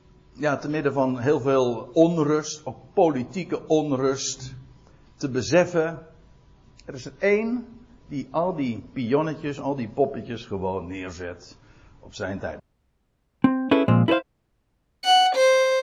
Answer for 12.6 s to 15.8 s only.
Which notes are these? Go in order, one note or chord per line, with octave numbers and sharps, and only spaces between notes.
C4
C#4 E4 G#4 A4 B4
A#2 F3 G#3 C4
E4 A4 B4 C5 F5
F#5
C5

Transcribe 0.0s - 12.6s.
ja, te midden van heel veel onrust, ook politieke onrust, te beseffen, er is er één die al die pionnetjes, al die poppetjes gewoon neerzet op zijn tijd.